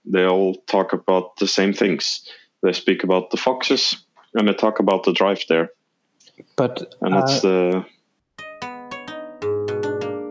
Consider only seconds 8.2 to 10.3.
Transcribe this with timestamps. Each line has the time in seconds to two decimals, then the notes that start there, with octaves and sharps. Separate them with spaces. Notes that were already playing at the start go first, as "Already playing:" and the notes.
8.38 D#5
8.62 B3
8.91 C#5
9.08 D#4
9.42 G#2
9.68 B2
9.83 D4
10.01 A#3